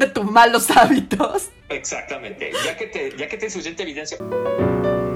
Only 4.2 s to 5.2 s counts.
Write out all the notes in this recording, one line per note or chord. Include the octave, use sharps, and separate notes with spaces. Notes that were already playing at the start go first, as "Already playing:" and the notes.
Already playing: A2 F#3 D5
B4
C#5
C#2 B2 F#3 D5
D5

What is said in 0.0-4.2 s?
de tus malos hábitos. Exactamente. Ya que, te, ya que tienes suficiente evidencia